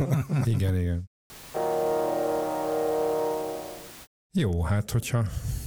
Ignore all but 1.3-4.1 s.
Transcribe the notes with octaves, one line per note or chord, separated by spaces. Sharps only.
A#2 D#3 F#3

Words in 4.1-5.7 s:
Jó, hát hogyha